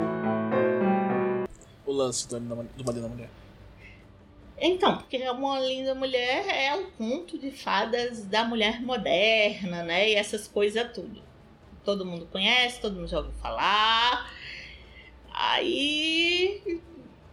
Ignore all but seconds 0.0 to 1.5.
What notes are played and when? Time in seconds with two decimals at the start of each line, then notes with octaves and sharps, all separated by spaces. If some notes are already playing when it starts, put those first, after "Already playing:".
Already playing: A2 E3 F#4
0.24 A2
0.51 B2 C5
0.81 G3
1.10 B2